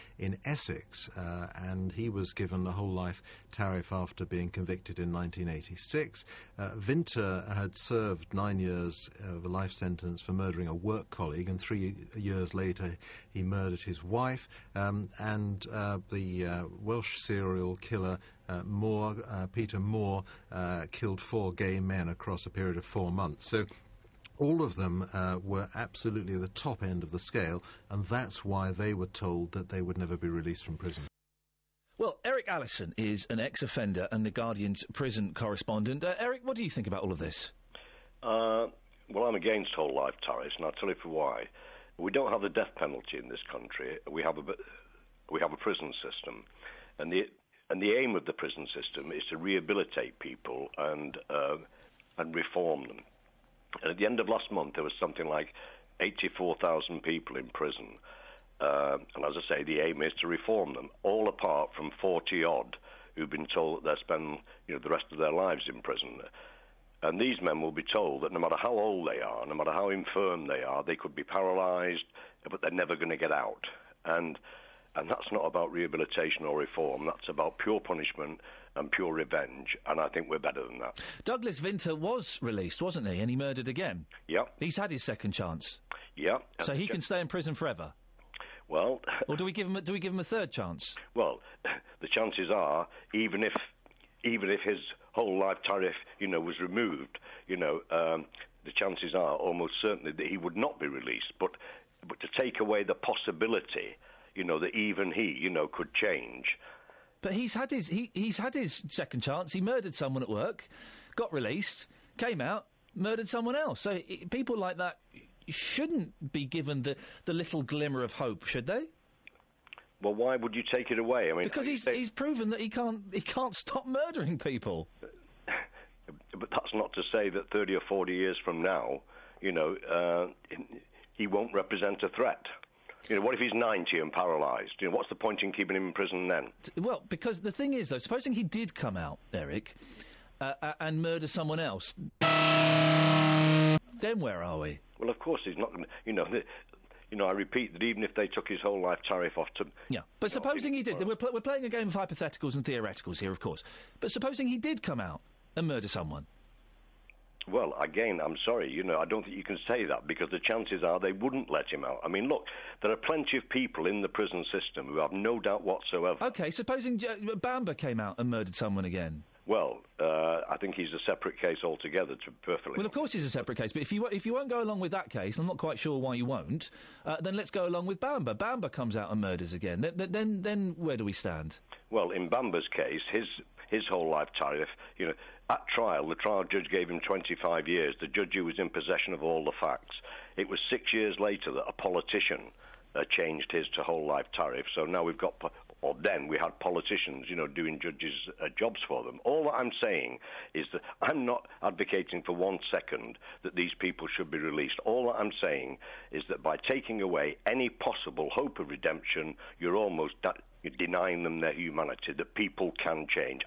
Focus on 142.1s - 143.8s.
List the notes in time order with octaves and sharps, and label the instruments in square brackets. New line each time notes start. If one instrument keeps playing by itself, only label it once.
[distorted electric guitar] D#3 E5